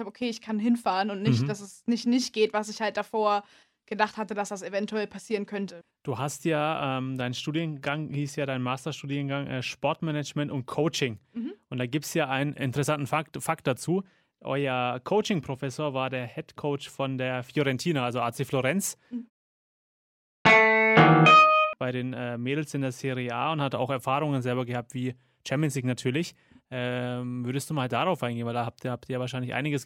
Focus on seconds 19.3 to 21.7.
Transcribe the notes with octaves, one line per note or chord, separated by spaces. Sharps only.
A3
D#3 E3 F#3 A#3
D#5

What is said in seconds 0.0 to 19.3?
habe, okay, ich kann hinfahren und nicht, Mhm. dass es nicht nicht geht, was ich halt davor gedacht hatte, dass das eventuell passieren könnte. Du hast ja, ähm, dein Studiengang hieß ja dein Masterstudiengang äh, Sportmanagement und Coaching. Mhm. Und da gibt es ja einen interessanten Fakt, Fakt dazu. Euer Coaching-Professor war der Head Coach von der Fiorentina, also AC Florenz, Mhm.